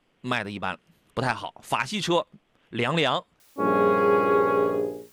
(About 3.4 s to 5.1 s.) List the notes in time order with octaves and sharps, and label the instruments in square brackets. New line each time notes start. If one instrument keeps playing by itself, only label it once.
[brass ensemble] A#1 G2 G#4 [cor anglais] C#4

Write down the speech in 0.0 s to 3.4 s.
卖的一般，不太好，法系车凉凉，